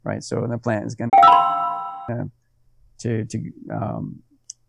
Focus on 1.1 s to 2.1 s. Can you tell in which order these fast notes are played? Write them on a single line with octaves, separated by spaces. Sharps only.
G5 F5 E6 B5 C6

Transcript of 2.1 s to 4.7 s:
to, to, to, um,